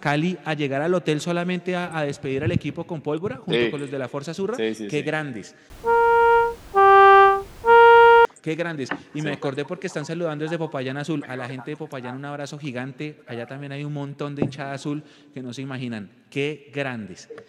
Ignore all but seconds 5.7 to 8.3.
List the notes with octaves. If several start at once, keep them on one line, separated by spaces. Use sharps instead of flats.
A#4
G4
A#4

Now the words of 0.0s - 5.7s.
Cali a llegar al hotel solamente a, a despedir al equipo con pólvora, junto Sí. con los de la Fuerza Surra. Sí, sí, Qué grandes,